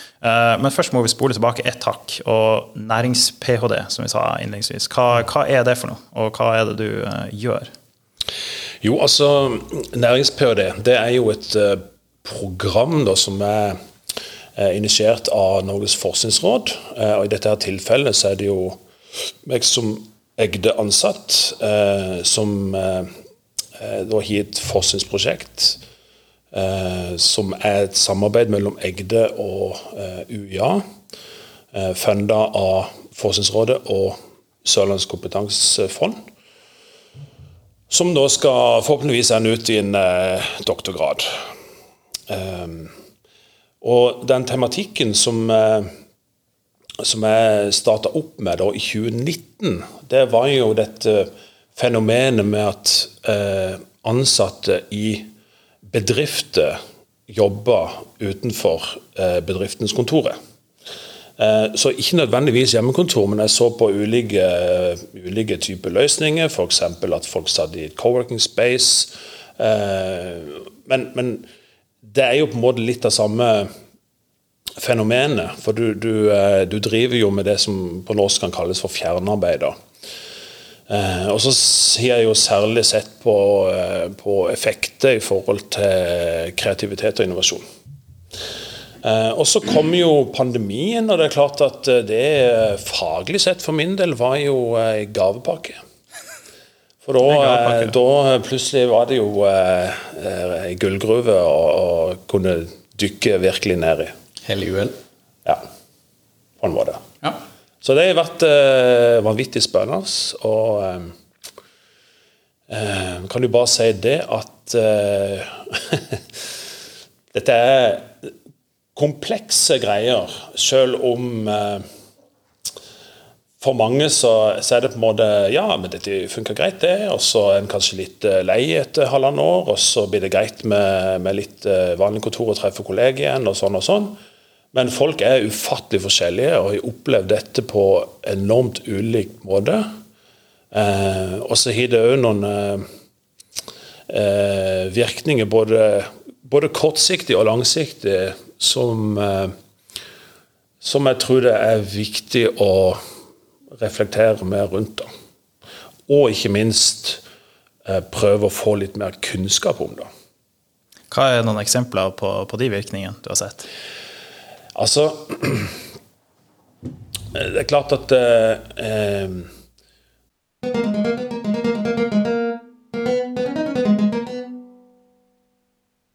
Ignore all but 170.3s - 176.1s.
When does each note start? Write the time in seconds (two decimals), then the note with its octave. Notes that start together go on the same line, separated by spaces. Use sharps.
170.63 B3
170.74 A#3
170.84 G#3
170.94 G#3
171.05 A#3
171.17 B3
171.31 A#3
171.44 G#3
171.54 A#3
171.64 A#3
171.75 G#3
171.85 A#3
171.97 A#3
172.12 G#3
172.25 A#3
172.94 A#3
173.06 B3
173.37 B3
173.46 C#4
173.56 D#4
173.66 C#4
173.75 B3
173.85 G#3
173.99 G#3
174.12 A#3
174.27 B3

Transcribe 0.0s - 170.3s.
men først må vi spole tilbake ett hakk. Og nærings-ph.d., som vi sa innledningsvis. Hva, hva, er det for noe, og hva er det du gjør? Jo, altså Nærings-ph.d. det er jo et program da, som er Eh, initiert av Norges forskningsråd. Eh, og I dette her tilfellet så er det jo meg som Egde ansatt, eh, som da har et forskningsprosjekt som er et samarbeid mellom Egde og UiA, funda av Forskningsrådet og Sørlandets kompetansefond. Som da skal forhåpentligvis ende ut i en doktorgrad. Um, og den tematikken som, eh, som jeg starta opp med da i 2019, det var jo dette fenomenet med at eh, ansatte i bedrifter jobber utenfor eh, bedriftens kontorer. Så ikke nødvendigvis hjemmekontor, men jeg så på ulike, ulike typer løsninger. F.eks. at folk satt i et co-working space. Men, men det er jo på en måte litt av samme fenomenet. For du, du, eh, du driver jo med det som på norsk kan kalles for fjernarbeid. Eh, og så har jeg jo særlig sett på, eh, på, effekter i forhold til kreativitet og innovasjon. Eh, og så kom jo pandemien, og det er klart at eh, det faglig sett for min del var jo ei gavepakke. For da, da, plutselig var det jo ei eh, gullgruve å, kunne dykke virkelig ned i. Hele uhell? Ja, på en måte. Ja. Så det har vært uh, vanvittig spennende. Og eh, eh, kan du bare si det at uh, Dette er komplekse greier, selv om eh, for mange så, så, er det på en måte Ja, men dette funker greit, det. Og så er en kanskje litt uh, lei etter halvannet år, og så blir det greit med, med litt uh, vanlig kontor og treffe kolleger igjen, og sånn og sånn. Men folk er ufattelig forskjellige og har opplevd dette på enormt ulik måte. Eh, og så har det òg noen virkninger, både, både kortsiktig og langsiktig, som, som jeg tror det er viktig å reflektere mer rundt Da. Og ikke minst eh, prøve å få litt mer kunnskap om det. Hva er noen eksempler på, på de virkningene du har sett? Altså Det er klart at eh,